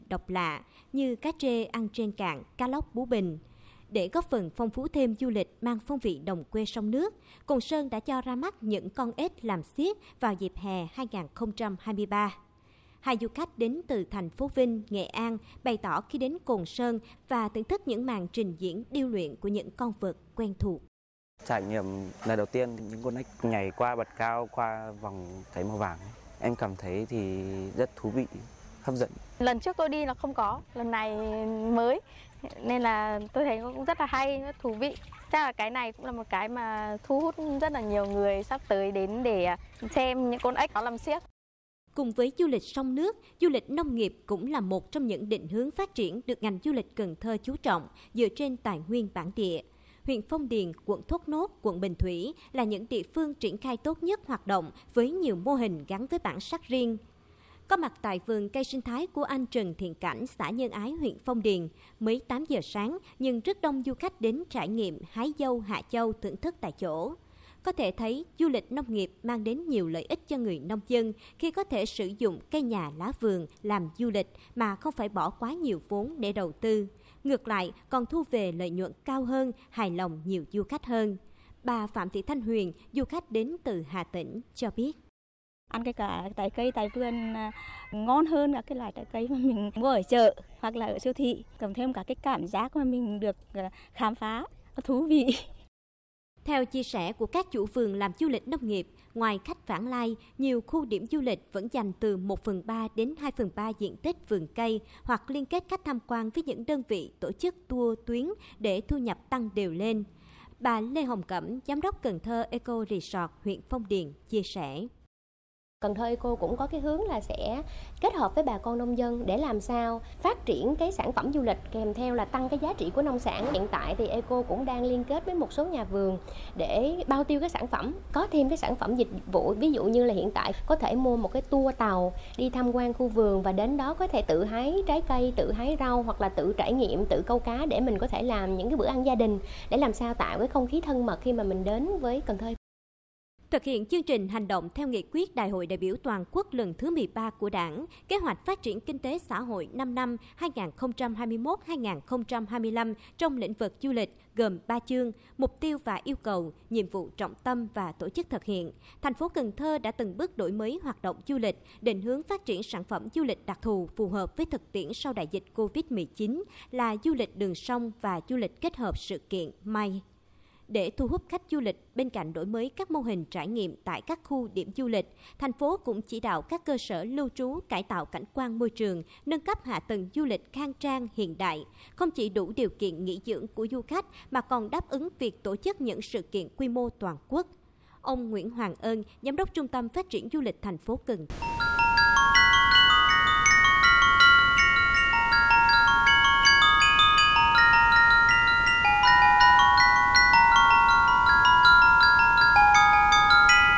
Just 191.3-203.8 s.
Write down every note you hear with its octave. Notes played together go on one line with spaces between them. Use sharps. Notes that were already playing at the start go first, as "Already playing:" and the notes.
A#5
F6 G#6
A#5
F6 G#6
C#6
F#6 B6 F#7
C#6
F#6 B6 F#7
D#6
A#6 C#7
D#6
A#6 C#7
C#6
F6 B6 F#7
C#6
F6 B6 F#7
F6
A#6 C#7 F7
F6
A#6 C#7 F7
A#5
F6 G#6
A#5
F6 G#6
C#6
G#6 C#7 F#7
C#6
G#6 C#7 F#7
D#6
G#6 D#7 F#7
D#6
G#6 D#7 F#7
A#5
F6 A#6
A#5
F6 A#6
F6
B6 F7
F6
B6 F7
G#5
B5 F#6 A#6
G#5
B5 F#6 A#6
C#6
F#6 B6
C#6
F#6 B6
A#5
C#6 F6
A#5
C#6 F6
B5
F6 G#6
B5
F6 G#6
A#5
F6 G#6
A#5
F6 G#6
G#5
D#6 G#6 C#7
G#5
D#6 G#6 C#7
F6
B6 D#7 F#7